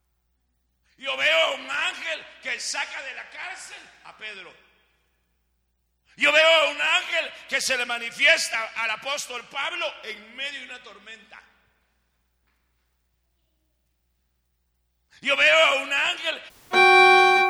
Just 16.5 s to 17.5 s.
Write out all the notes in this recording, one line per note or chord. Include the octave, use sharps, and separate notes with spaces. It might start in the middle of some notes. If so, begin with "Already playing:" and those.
F#4 G5